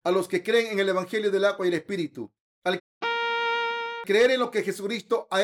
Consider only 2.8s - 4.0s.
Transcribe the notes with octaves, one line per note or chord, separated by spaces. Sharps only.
A#4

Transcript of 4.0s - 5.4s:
creer en lo que Jesucristo ha